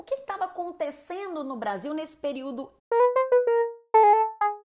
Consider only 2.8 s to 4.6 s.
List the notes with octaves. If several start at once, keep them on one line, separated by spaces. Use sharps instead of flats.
A#4
B4
C5
B4
A#4
A4
G#4
A4
G#4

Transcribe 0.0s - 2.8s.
que estava acontecendo no Brasil nesse período